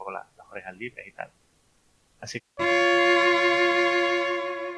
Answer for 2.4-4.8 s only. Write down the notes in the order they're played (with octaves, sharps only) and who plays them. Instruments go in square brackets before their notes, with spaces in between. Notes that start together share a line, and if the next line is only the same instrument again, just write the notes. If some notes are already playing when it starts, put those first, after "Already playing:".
[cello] F4 [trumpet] C#5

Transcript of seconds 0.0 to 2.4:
poco las, orejas libres y tal. Así